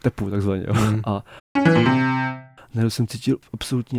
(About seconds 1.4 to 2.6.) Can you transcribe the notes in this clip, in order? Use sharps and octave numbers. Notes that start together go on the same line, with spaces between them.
C#4
E3
A#2
C3